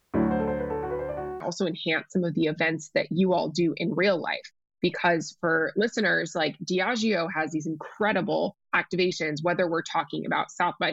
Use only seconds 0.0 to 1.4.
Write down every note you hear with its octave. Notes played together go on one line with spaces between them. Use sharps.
D2 D3 F#3 E4
F#4
C5
A4
C5
B4
A4
F#4
B4
C5
D5
F#4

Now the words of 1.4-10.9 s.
also enhance some of the events that you all do in real life? because for listeners, like Diageo has these incredible activations, whether we're talking about South by